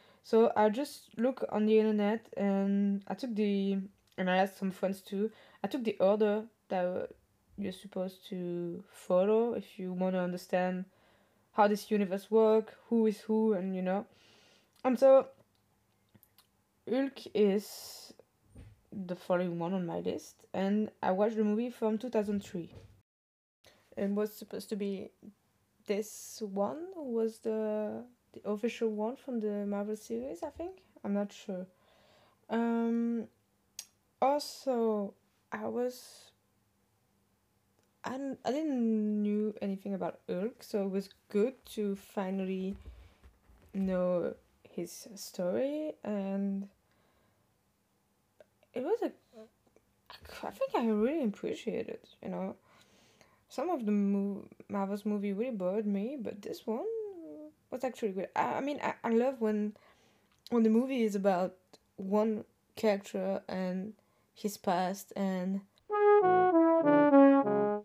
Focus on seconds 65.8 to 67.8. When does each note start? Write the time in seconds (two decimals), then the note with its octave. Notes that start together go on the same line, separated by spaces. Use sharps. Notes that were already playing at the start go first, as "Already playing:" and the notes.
65.91 G#4
66.21 A2 E3 F#4
66.52 E4
66.82 C#3 E3 D4
67.11 C#4
67.41 C#3 F#3 G#3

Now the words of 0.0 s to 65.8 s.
So I just look on the internet and I took the and I asked some friends too. I took the order that you're supposed to follow if you want to understand how this universe work, who is who, and you know. And so, Hulk is the following one on my list, and I watched the movie from 2003. It was supposed to be this one was the the official one from the Marvel series, I think. I'm not sure. Um, also, I was I I didn't knew anything about Hulk, so it was good to finally know his story, and it was a. I think I really appreciated it. You know, some of the Marvel's movie really bored me, but this one was actually good. I, I mean, I, I love when when the movie is about one character and his past and